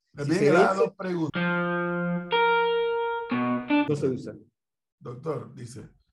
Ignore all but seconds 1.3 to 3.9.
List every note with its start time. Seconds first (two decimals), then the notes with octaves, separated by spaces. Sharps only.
1.35 F3
2.32 A#4
3.32 B2
3.70 D4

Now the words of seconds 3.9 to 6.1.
No se usa. Doctor, dice,